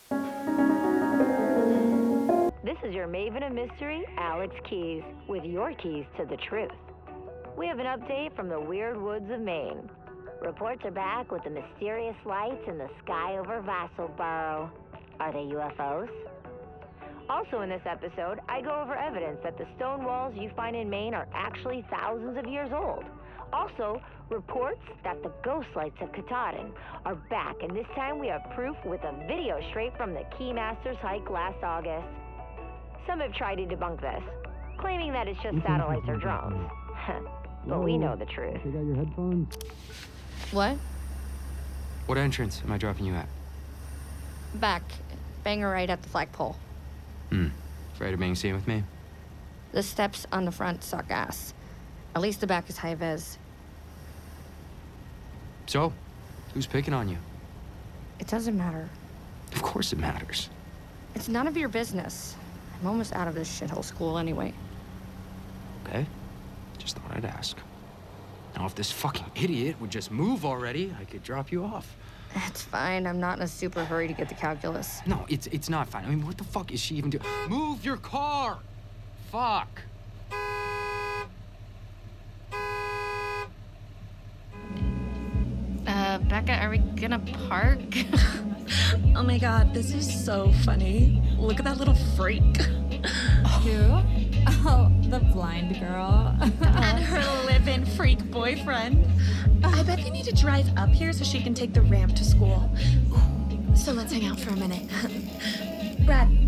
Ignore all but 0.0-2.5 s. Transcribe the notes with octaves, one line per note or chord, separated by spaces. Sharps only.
C#4
D#4
C#4
D#4
F#4
D#4
C#4
C4
A3
A#3
A#3
C#4
C#4
F4